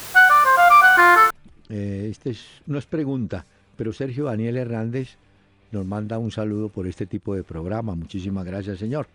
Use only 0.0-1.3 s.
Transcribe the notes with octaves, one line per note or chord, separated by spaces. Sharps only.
F#5
D5
C5
F5
D6
F#5
F4
A4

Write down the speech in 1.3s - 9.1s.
eh, este no es pregunta, pero Sergio Daniel Hernández nos manda un saludo por este tipo de programa. Muchísimas gracias, señor.